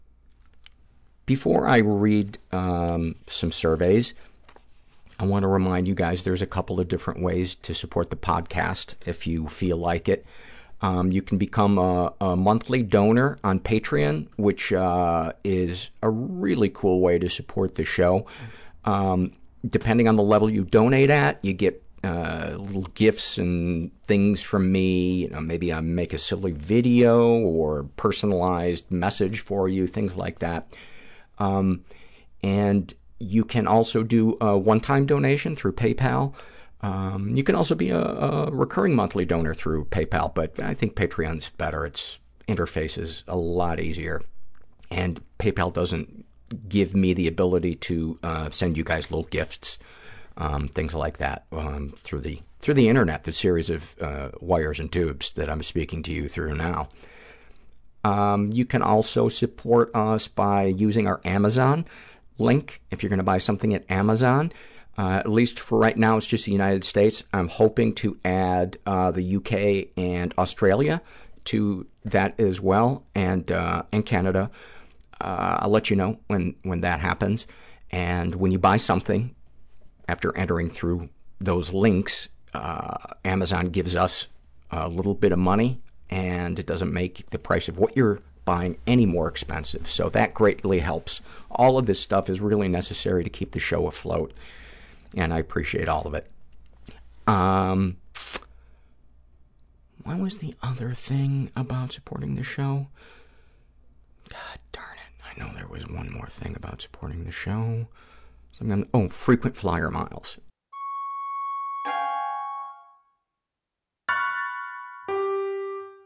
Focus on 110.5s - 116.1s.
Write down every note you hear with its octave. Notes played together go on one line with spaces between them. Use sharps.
C#6
F5 G5 G#5
B5 C#6 F6 F#6 A6
G4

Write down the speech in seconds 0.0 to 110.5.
before I read um, some surveys, I want to remind you guys there's a couple of different ways to support the podcast if you feel like it. Um, you can become a, a monthly donor on Patreon, which uh, is a really cool way to support the show. Um, depending on the level you donate at, you get uh, little gifts and things from me. You know, maybe I make a silly video or personalized message for you, things like that. Um, and you can also do a one-time donation through PayPal. Um, you can also be a, a recurring monthly donor through PayPal, but I think Patreon's better. Its interface is a lot easier, and PayPal doesn't give me the ability to uh, send you guys little gifts, um, things like that um, through the through the internet. The series of uh, wires and tubes that I'm speaking to you through now. Um, you can also support us by using our Amazon link if you're going to buy something at Amazon. Uh, at least for right now, it's just the United States. I'm hoping to add uh, the UK and Australia to that as well, and uh, and Canada. Uh, I'll let you know when when that happens. And when you buy something, after entering through those links, uh, Amazon gives us a little bit of money, and it doesn't make the price of what you're buying any more expensive. So that greatly helps. All of this stuff is really necessary to keep the show afloat, and I appreciate all of it. Um, what was the other thing about supporting the show? God darn it. I know there was one more thing about supporting the show. Oh, frequent flyer miles.